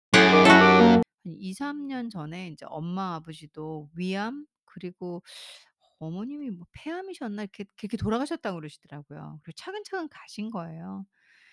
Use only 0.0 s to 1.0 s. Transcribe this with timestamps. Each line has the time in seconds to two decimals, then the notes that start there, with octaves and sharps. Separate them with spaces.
0.14 F#2 A2 G4 G#4 F#5
0.32 D#3 D6
0.45 C#4 E4 F#4 A4
0.61 D#2 D6
0.80 A#3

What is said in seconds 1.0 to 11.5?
한 2-3 년 전에 인제 엄마 아버지도 위암 그리고 어머님이 뭐 폐암이셨나 이렇게 그렇게 돌아가셨다고 그러시더라고요. 그리고 차근차근 가신 거예요.